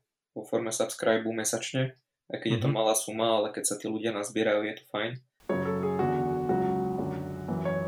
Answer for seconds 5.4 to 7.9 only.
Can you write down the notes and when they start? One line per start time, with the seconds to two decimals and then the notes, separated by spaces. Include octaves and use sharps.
5.49 F#2 C#3 F#3 C#5
5.65 A4
5.83 G#4
5.99 E2 D3 F#3 F#4
6.49 C#2 C#3 F#3 F#4
6.98 F#2 D3 F#3
7.48 F#2 E3
7.65 C#5